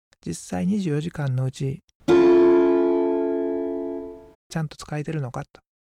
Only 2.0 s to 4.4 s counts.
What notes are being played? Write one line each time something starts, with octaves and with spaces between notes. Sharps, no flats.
C#4 E4 F4 A4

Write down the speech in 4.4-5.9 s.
ちゃんと使えてるのかと